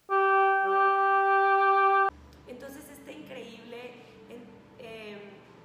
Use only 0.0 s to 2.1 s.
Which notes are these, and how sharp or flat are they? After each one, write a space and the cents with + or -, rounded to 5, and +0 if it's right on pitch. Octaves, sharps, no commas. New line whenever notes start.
G4 -15
G4 -5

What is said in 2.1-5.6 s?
Entonces está increíble. Em,